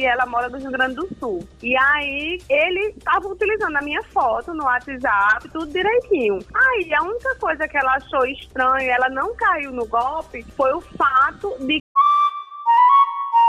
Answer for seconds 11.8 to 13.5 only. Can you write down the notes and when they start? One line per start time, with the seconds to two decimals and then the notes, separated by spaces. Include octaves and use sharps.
11.95 C#6
12.00 D6
12.66 A#5
12.77 B5
12.89 C#6
13.33 A#5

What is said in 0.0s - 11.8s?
e ela mora no Rio Grande do Sul. E aí ele estava utilizando a minha foto no WhatsApp, tudo direitinho. Aí a única coisa que ela achou estranho, ela não caiu no golpe, foi o fato de